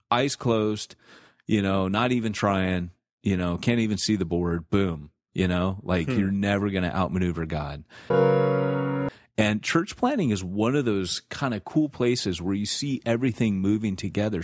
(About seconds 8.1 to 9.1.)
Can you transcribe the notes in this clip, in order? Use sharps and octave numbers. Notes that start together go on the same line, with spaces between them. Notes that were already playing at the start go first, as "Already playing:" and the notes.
Already playing: C#3 F#3 C#4 A#4 B4 C#5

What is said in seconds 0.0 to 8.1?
Eyes closed, you know, not even trying, you know, can't even see the board. Boom, you know, like you're never going to outmaneuver God.